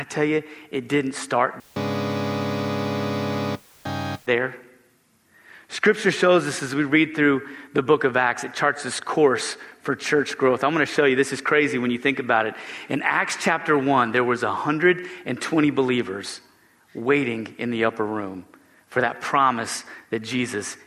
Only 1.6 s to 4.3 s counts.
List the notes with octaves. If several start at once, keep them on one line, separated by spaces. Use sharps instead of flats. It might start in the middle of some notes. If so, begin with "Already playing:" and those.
G#2 C#3 G#3 B3 D4
G2 C#3 D#4 G5 G#5